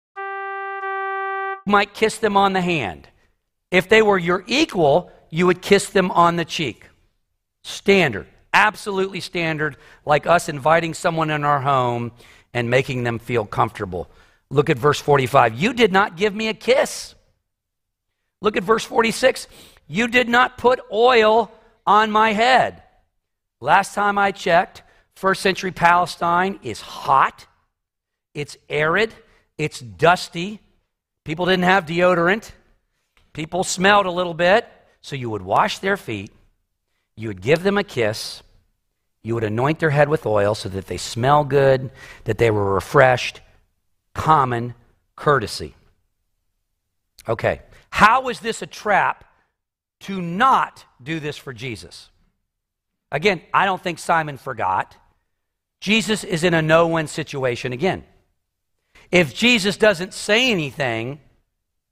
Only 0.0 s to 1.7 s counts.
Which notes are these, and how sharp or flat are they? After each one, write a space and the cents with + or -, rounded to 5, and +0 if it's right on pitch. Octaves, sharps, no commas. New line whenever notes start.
G4 +0
G4 -15